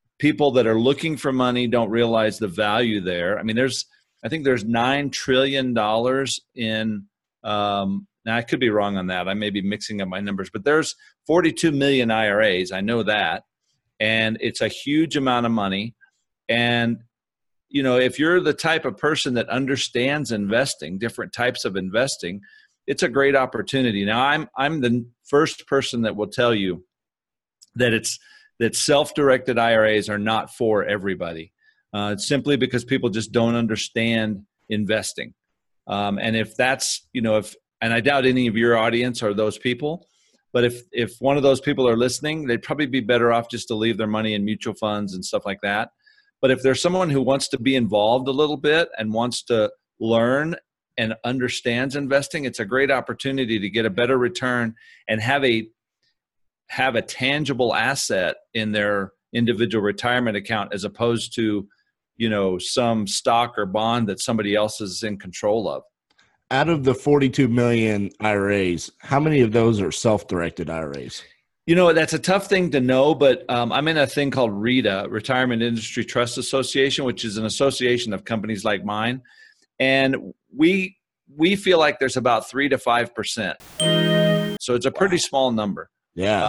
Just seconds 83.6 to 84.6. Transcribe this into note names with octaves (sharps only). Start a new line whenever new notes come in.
E3 G#3 D#4 F4 D#5 G7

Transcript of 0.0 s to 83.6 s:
people that are looking for money don't realize the value there. I mean, there's I think there's nine trillion dollars in. Um, now I could be wrong on that. I may be mixing up my numbers, but there's 42 million IRAs. I know that, and it's a huge amount of money. And you know, if you're the type of person that understands investing, different types of investing, it's a great opportunity. Now, I'm I'm the first person that will tell you that it's that self-directed IRAs are not for everybody. Uh, it's simply because people just don't understand investing. Um, and if that's you know if and I doubt any of your audience are those people, but if if one of those people are listening, they'd probably be better off just to leave their money in mutual funds and stuff like that. But if there's someone who wants to be involved a little bit and wants to learn and understands investing, it's a great opportunity to get a better return and have a have a tangible asset in their individual retirement account as opposed to you know some stock or bond that somebody else is in control of. Out of the 42 million iras how many of those are self-directed iras you know that's a tough thing to know but um, i'm in a thing called rita retirement industry trust association which is an association of companies like mine. And we we feel like there's about three to five percent.